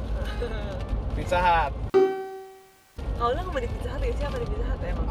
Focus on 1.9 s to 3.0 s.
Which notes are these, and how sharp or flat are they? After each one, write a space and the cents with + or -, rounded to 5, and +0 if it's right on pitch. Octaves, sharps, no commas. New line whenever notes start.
G4 -40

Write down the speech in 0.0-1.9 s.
Pizza hut.